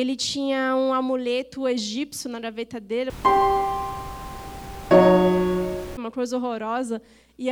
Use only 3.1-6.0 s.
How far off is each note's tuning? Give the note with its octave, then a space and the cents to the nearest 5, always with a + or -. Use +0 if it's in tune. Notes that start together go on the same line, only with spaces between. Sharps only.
G4 +0 C6 +0
F#3 -35 D#4 +0 C#5 +0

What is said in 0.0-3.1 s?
ele tinha um amuleto egípcio na gaveta dele,